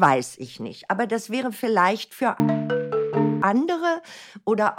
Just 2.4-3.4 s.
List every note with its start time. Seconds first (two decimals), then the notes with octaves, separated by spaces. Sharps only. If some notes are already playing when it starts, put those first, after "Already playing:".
Already playing: D3 A3 D4
2.49 E5
2.70 B4
2.92 A4
3.13 D3 A3 D4 G#4